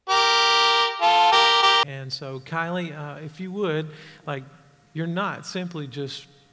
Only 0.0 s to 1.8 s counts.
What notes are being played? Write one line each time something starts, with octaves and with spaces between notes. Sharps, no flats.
G4 A#4
F4 A4
G4 A#4
G4 A#4